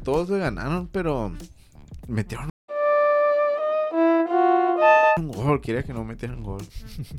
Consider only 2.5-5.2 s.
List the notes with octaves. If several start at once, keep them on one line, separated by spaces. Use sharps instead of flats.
D5
D#5
E4
F4 F#4
D#5 A5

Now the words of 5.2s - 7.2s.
un gol. Quería que no metieran gol.